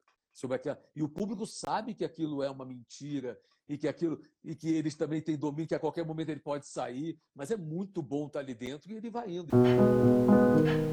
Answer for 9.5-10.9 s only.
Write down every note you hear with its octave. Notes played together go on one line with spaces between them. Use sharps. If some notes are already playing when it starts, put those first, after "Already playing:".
B2
G#3 B3
B2
G#3 B3
D#3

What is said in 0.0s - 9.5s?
sobre aquela. E o público sabe que aquilo é uma mentira e que aquilo e que eles também têm domínio que a qualquer momento ele pode sair, mas é muito bom estar ali dentro e ele vai indo.